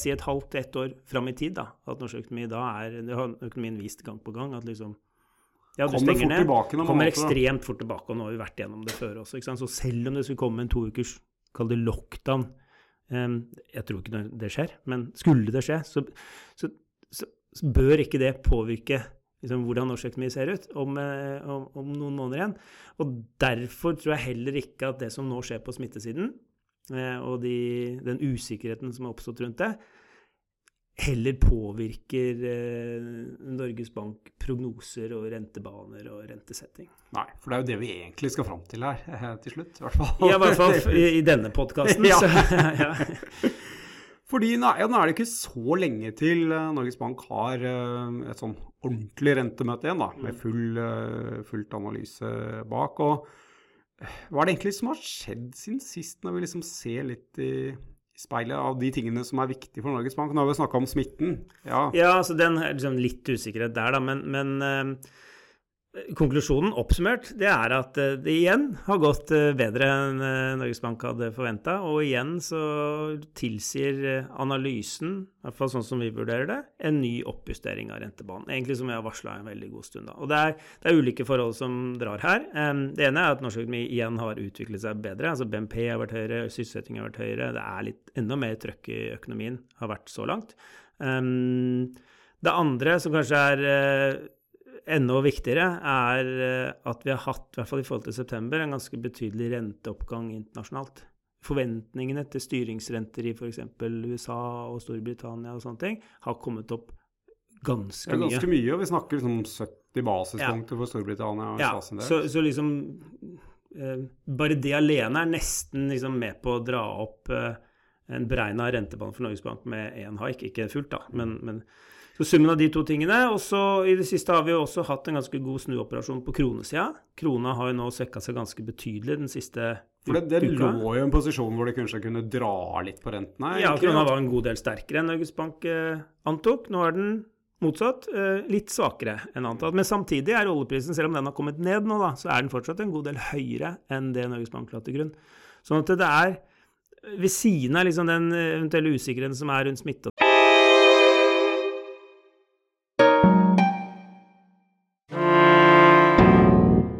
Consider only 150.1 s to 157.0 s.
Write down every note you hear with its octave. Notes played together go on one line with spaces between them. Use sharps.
E4 G4 G#4 C5 D#5 A5
D#4 A#4 C#5
F#3 G#3
G5
D3 F3 E4
E1 A1 F#3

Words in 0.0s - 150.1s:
sier et halvt til ett år fram i tid, da, at norsk økonomi da er Det har økonomien vist gang på gang at liksom ja, du kommer stenger ned, kommer ekstremt fort tilbake, og nå har vi vært gjennom det før også. Så selv om det skulle komme en to ukers, kall det lockdown, jeg tror ikke det skjer, men skulle det skje, så, så, så, så bør ikke det påvirke liksom, hvordan norsk økonomi ser ut om, eh, om, om, noen måneder igjen. Og derfor tror jeg heller ikke at det som nå skjer på smittesiden, eh, og de, den usikkerheten som har oppstått rundt det, heller påvirker eh, Norges Bank prognoser og rentebaner og rentesetting. Nei, for det er jo det vi egentlig skal fram til her eh, til slutt. I hvert fall, ja, i, hvert fall i, i denne podkasten. ja. ja. Fordi nå, ja, Nå er det ikke så lenge til uh, Norges Bank har eh, et sånn ordentlig rentemøte igjen, da, med full, uh, fullt analyse bak. og Hva er det egentlig som har skjedd siden sist, når vi liksom ser litt i speilet av de tingene som er viktige for Norges Bank. Nå har vi snakka om smitten. Ja, ja altså den er liksom litt usikkerhet der, da. Men, men uh, Konklusjonen oppsummert det er at eh, det igjen har gått eh, bedre enn eh, Norges Bank hadde forventa. Og igjen så tilsier analysen, i hvert fall sånn som vi vurderer det, en ny oppjustering av rentebanen. Egentlig som vi har varsla en veldig god stund. da. Og det er, det er, ulike forhold som drar her. Det ene er at norsk økonomi igjen har utviklet seg bedre. altså BNP har vært høyere, sysselsetting har vært høyere. Det er litt enda mer trøkk i økonomien, har vært så langt. Det andre som kanskje er enda viktigere er eh, at vi har hatt, i hvert fall i forhold til september, en ganske betydelig renteoppgang internasjonalt. Forventningene til styringsrenter i f.eks. USA og Storbritannia og sånne ting har kommet opp ganske mye. Ja, ganske mye, og vi snakker liksom 70 basispunkter ja. for Storbritannia og ja, USA sin Så, så liksom eh, Bare det alene er nesten liksom med på å dra opp eh, en beregna rentebane for Norges Bank med én haik, ikke fullt, da, men, men så summen av de to tingene. Og så i det siste har vi jo også hatt en ganske god snuoperasjon på kronesida. Krona har jo nå svekka seg ganske betydelig den siste. For det, det lå jo en posisjon hvor det kanskje kunne dra litt på rentene? Ja, krona var en god del sterkere enn Norges Bank eh, antok. Nå er den motsatt, eh, litt svakere enn antatt. Men samtidig er oljeprisen, selv om den har kommet ned nå, da, så er den fortsatt en god del høyere enn det Norges Bank la til grunn. Sånn at det er ved siden av liksom den eventuelle usikkerheten som er rundt smitte